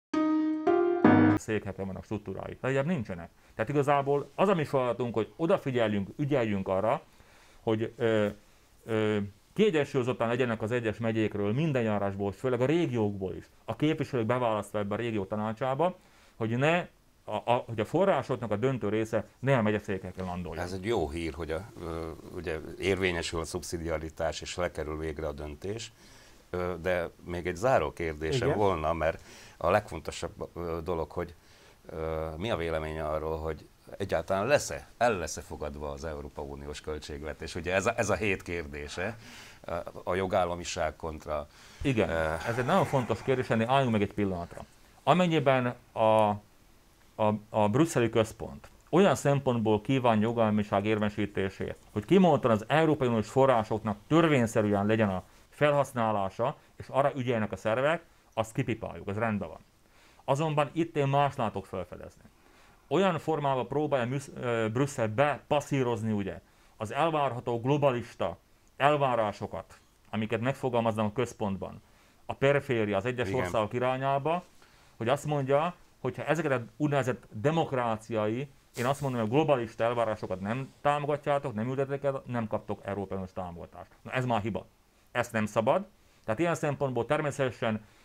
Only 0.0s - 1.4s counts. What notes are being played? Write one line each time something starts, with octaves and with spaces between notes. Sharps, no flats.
D#4
F4 G4
G#1 G#2 B3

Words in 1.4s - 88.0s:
székhelyeken vannak struktúrái. Legyebb nincsenek. Tehát igazából az a mi feladatunk, hogy odafigyeljünk, ügyeljünk arra, hogy ö, ö, kiegyensúlyozottan legyenek az egyes megyékről, minden járásból, főleg a régiókból is, a képviselők beválasztva ebbe a régió tanácsába, hogy ne a, a, hogy a forrásoknak a döntő része ne a megyeszékeken landoljon. Ez egy jó hír, hogy a, ugye érvényesül a szubszidiaritás és lekerül végre a döntés, de még egy záró kérdésem Igen? volna, mert a legfontosabb dolog, hogy mi a véleménye arról, hogy egyáltalán lesz-e, el lesz-e fogadva az Európa Uniós költségvetés? Ugye ez a, ez a hét kérdése, a jogállamiság kontra... Igen, ez egy nagyon fontos kérdés, ennél álljunk meg egy pillanatra. Amennyiben a, a, a brüsszeli központ olyan szempontból kíván jogalmiság érvensítését, hogy kimondtan az Európai Uniós forrásoknak törvényszerűen legyen a felhasználása, és arra ügyeljenek a szervek, azt kipipáljuk, az rendben van. Azonban itt én más látok felfedezni. Olyan formában próbálja Brüsszel bepasszírozni ugye az elvárható globalista elvárásokat, amiket megfogalmaznak a központban, a periféria, az egyes Igen. országok irányába, hogy azt mondja, hogyha ezeket a úgynevezett demokráciai, én azt mondom, hogy a globalista elvárásokat nem támogatjátok, nem ültetek el, nem kaptok Európai támogatást. Na ez már hiba. Ezt nem szabad. Tehát ilyen szempontból természetesen